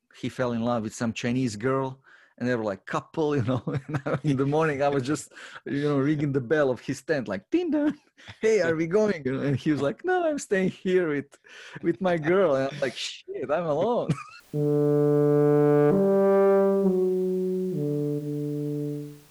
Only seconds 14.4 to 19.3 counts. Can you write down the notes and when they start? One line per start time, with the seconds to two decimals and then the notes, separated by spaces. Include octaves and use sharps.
14.54 D3
15.92 G3
16.84 F#3
17.75 D3
18.21 D3